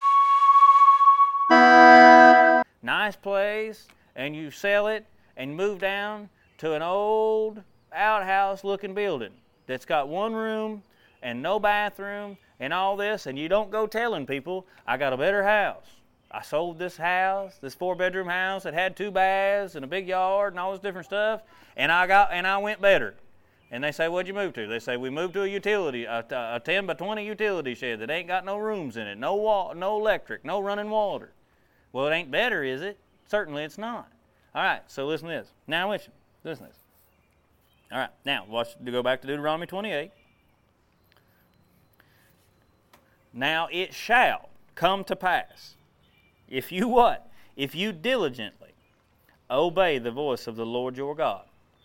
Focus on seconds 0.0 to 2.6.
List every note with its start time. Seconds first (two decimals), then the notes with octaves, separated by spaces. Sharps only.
0.03 C#6
1.50 B3 E4 B5 G6